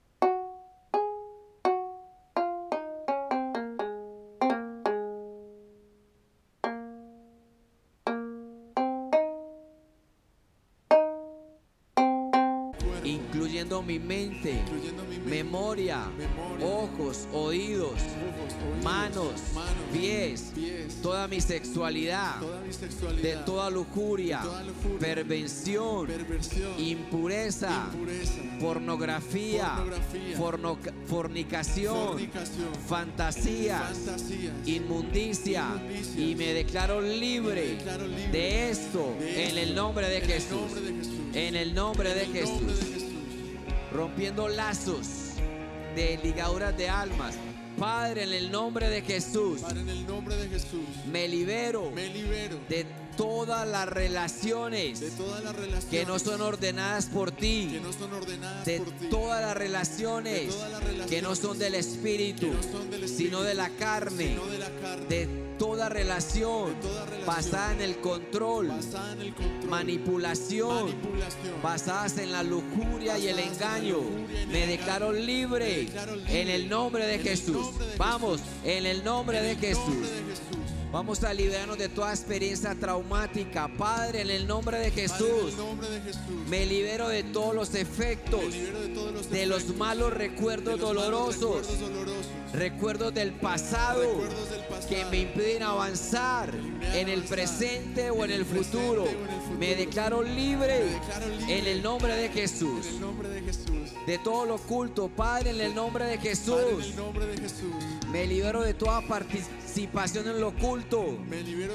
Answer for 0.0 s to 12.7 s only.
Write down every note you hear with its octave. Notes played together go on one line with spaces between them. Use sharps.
F#4
G#4
F#4
F4
D#4
C#4
C4
A#3
G#3
C4
A#3
G#3
A#3
A#3
C4
D#4
D#4
C4
C4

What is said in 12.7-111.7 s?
cuerpo, incluyendo mi mente, incluyendo mi mente, memoria, memoria, ojos, oídos, oídos, manos, manos, pies, pies, toda mi sexualidad, toda mi sexualidad, de toda lujuria, de toda lujuria, pervención, perversión, impureza, impureza, pornografía, Pornografía. forno- fornicación, fornicación, fantasías, fantasías, inmundicia y me declaro libre Me declaro libre de esto de en el nombre de en el Jesús. nombre de Jesús. En el nombre de Jesús. Rompiendo lazos de ligaduras de almas. Padre, en el nombre de Jesús, Padre, en el nombre de Jesús, me libero me libero de todas las relaciones de todas las relaciones que no son ordenadas por que ti. no son ordenadas De por ti, todas las relaciones De todas las relaciones que no son del Espíritu, que no son del Espíritu, sino de la carne. sino de la carne, De toda relación De toda relación basada en el control, basada en el control, manipulación, manipulación, basadas en la lujuria y el en engaño. Me declaro libre Me declaro libre en el nombre de Jesús. nombre Vamos, en el nombre en de el Jesús. nombre de Jesús. Vamos a liberarnos de toda experiencia traumática. Padre, en el nombre de Padre, Jesús. el nombre de Jesús. Me libero de todos los efectos, de todos los de los efectos, malos recuerdos los malos dolorosos, recuerdos dolorosos, recuerdos del pasado recuerdos del pasado, que me impiden avanzar en el presente o en el futuro. o en el futuro. Me declaro libre Me declaro libre en el nombre de Jesús. en el nombre de Jesús. De todo lo oculto, Padre, en el nombre de Padre, en Jesús. el nombre de Jesús. Me libero de toda participación en lo oculto. Me libero